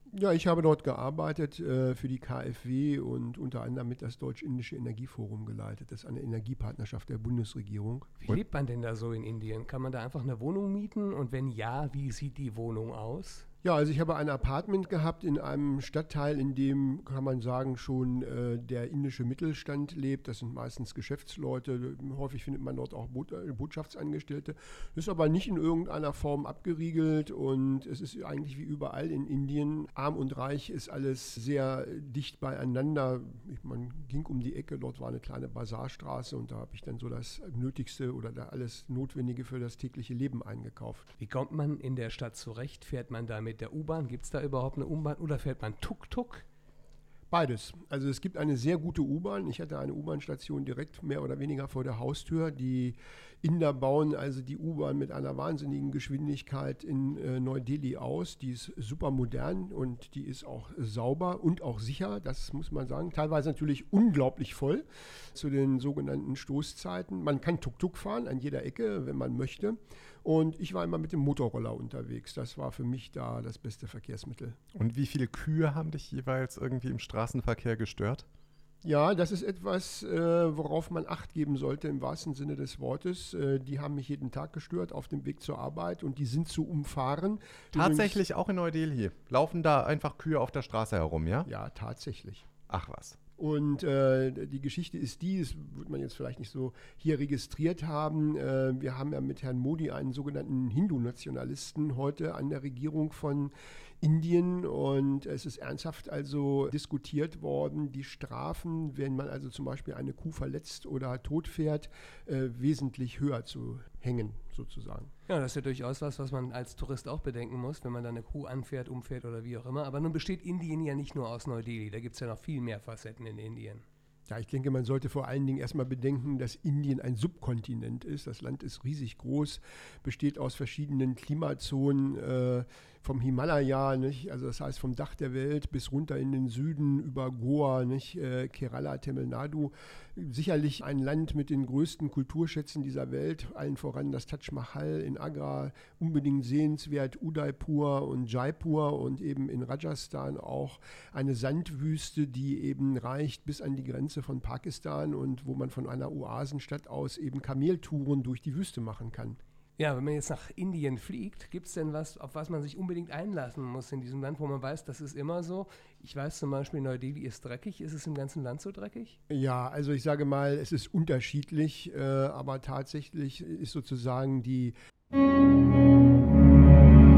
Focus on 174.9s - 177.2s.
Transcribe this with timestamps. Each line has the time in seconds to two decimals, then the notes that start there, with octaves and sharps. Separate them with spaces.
175.14 E2 B2 G3 C#4
175.70 C#4
176.25 D2 C#3 F#3
176.81 G3